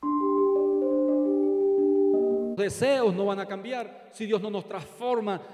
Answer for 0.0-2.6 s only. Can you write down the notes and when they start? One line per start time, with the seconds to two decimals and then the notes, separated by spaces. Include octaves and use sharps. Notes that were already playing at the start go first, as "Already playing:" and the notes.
0.03 D4 C6
0.21 G4
0.38 G4
0.55 D4 D5
0.73 D4
0.82 C5
0.91 D4
1.08 D4 D5
1.25 G4
1.43 G4
1.61 G4
1.78 D4
1.96 G4
2.13 A#3 D#5
2.31 A#3